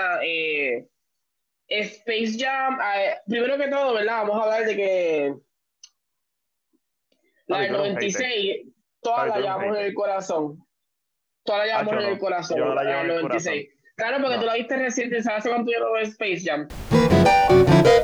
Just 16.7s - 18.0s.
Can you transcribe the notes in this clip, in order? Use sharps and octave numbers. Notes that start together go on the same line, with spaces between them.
D#3 E3 A#3 G#4 B4
F#2 C#3 F3 G#3 B3 E4
B4 D5 G5 A#5
F#2 C3 B3 F#4 D5
D3 F3 C#4 D#4 E4
A#4 B4 D#5 F5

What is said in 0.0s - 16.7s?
eh, Space Jam, eh, primero que todo, ¿verdad? Vamos a hablar de que la del 96, todas la llevamos en el corazón. Todas la llevamos en el corazón. Yo la llevo en el 96. Claro, porque tú la viste reciente, ¿sabes cuánto yo lo veo Space Jam?